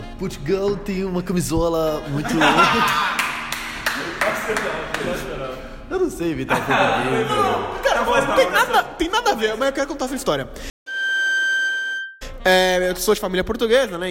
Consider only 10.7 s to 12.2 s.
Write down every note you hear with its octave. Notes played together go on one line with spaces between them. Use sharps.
G6